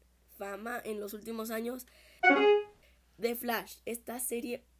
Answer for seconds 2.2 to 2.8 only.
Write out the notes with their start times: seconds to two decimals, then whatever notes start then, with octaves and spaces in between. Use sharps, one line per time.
2.24 F#5
2.29 C#4
2.35 G#4